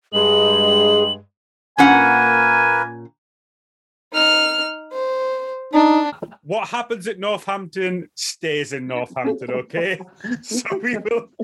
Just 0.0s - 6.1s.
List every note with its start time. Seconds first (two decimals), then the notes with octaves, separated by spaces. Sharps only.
0.13 G2 G#3 G#4 F#7
1.78 A#2 A#3 C#4 A#4 B4 F#5 G#5
4.13 D#4 F6
4.93 C5
5.73 D4 D#4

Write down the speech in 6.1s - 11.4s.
what happens at Northampton stays in Northampton. Okay, so we will